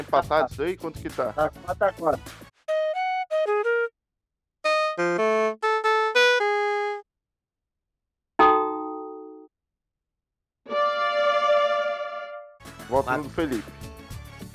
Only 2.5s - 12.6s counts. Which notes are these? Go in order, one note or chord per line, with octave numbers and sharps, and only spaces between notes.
D#5
F#5
D#5
G#4
A#4
D#5
F3
A3
A4
A4
B4
G#4
D#4 F#4 A4 G5 A#5 D#6
D5 F5